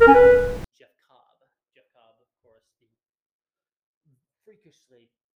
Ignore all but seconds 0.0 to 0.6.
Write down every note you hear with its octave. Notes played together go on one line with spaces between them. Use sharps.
A#4
C#4
B4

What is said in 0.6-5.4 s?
Jeff Cobb. Jeff Cobb, of course, the freakishly